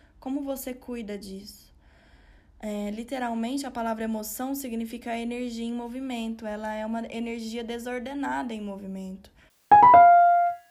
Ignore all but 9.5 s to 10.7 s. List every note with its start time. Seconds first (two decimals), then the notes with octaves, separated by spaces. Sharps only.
9.71 G#5
9.83 B5
9.94 F5